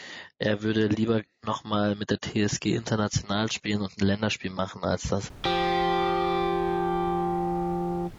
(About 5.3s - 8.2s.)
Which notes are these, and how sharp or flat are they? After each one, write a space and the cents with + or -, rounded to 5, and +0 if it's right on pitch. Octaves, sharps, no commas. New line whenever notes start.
F3 +0 G4 +0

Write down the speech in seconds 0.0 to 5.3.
er würde lieber nochmal mit der TSG international spielen und ein Länderspiel machen, als dass